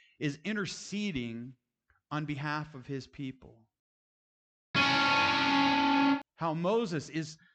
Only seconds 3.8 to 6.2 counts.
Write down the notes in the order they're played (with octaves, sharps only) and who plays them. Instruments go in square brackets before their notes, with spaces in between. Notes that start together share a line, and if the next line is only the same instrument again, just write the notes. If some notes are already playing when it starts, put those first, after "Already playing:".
[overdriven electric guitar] C#4 D4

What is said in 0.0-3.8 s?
is interceding on behalf of his people.